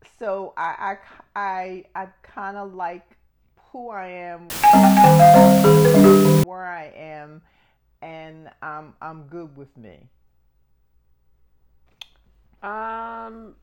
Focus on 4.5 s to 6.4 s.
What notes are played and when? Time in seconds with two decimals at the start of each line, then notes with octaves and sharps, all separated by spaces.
4.64 G#5
4.73 G3 C4
4.83 G5
4.97 G#5
5.04 D#3 G5
5.19 F5
5.34 G3 C4 C5
5.64 D#3 G#4
5.85 B4
5.94 G3 D4
6.04 G4
6.25 D#3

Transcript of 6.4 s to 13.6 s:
where I am, and I'm I'm good with me. Um,